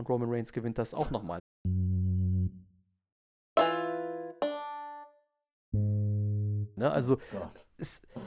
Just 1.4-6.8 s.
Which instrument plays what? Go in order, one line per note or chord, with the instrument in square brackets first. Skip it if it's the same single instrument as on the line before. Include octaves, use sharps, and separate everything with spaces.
[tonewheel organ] F#2
[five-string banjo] E3 F4 E5
D4
[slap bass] G#2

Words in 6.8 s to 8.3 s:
Ne? Also, oh es,